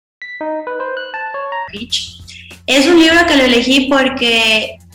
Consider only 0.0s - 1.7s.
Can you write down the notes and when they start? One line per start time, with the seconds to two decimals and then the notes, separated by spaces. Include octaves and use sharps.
0.22 B6
0.41 D#4
0.67 B4
0.80 C5
0.97 F#6
1.14 A5
1.34 C#5
1.52 A#5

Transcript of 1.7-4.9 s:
Rich es un libro que lo elegí porque